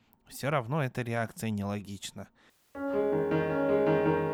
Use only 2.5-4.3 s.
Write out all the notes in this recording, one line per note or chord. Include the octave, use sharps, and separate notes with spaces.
C#4
G#3
D#3
D#3
C#4
G#3
D#3
D#3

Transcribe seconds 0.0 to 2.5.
все равно эта реакция нелогична.